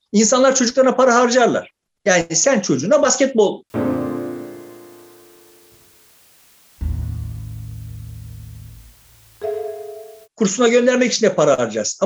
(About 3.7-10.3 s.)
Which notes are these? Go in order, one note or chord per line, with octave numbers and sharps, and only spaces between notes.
A#2 D3 G#3 A3 C4
A1 D#2
G#4 A4 E5 F5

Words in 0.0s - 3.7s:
insanlar çocuklarına para harcarlar. Yani sen çocuğuna basketbol